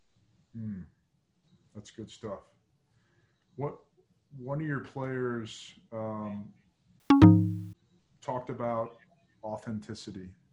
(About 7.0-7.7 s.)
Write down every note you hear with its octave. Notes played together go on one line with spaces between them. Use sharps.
C#4
G#2 F3 D#4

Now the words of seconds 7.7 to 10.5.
talked about authenticity